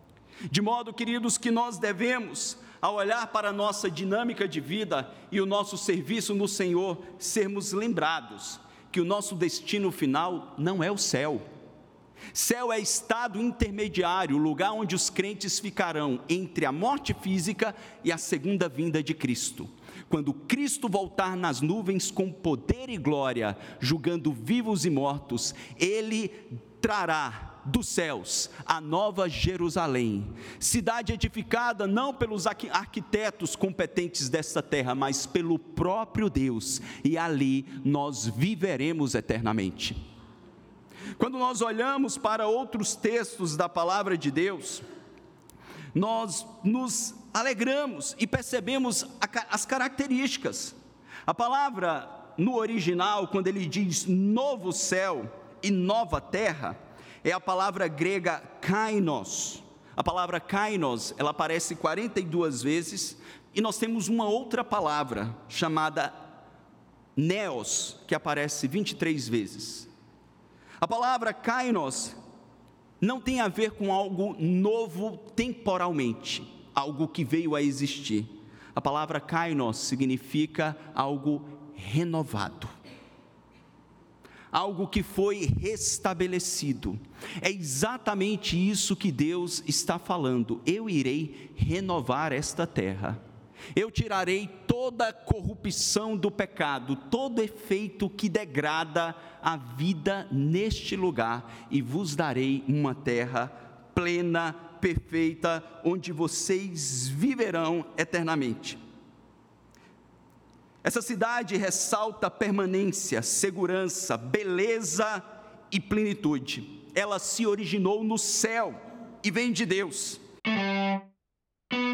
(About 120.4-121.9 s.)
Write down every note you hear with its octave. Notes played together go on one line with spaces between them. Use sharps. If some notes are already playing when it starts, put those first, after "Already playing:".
A3
G3
B3